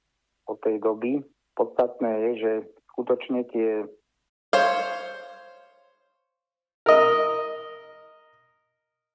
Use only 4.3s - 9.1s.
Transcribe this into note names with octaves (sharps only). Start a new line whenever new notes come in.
C5 C#5 F5
A#4 D#5